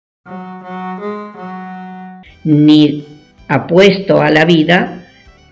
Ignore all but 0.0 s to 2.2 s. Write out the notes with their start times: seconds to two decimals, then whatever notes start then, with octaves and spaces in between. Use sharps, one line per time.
0.26 F#3
0.63 F#3
1.00 G#3
1.36 F#3